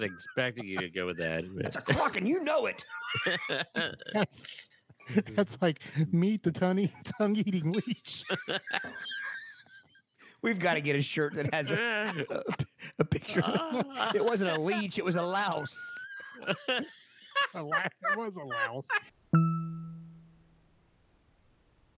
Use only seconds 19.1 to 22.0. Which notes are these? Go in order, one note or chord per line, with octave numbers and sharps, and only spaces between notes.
E3 E6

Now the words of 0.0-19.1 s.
expecting you to go with that. That's a croc, and you know it. That's, that's like meet the tongue tongue eating leech. We've got to get a shirt that has a, a, a picture. it wasn't a leech; it was a louse. A la- it was a louse.